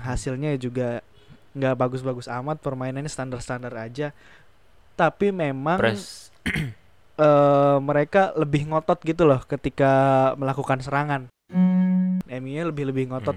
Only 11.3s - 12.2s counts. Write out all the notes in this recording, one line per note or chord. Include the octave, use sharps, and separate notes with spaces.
F#3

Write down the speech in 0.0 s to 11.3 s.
hasilnya juga nggak bagus-bagus amat permainannya standar-standar aja. Tapi memang Press. eh mereka lebih ngotot gitu loh ketika melakukan serangan.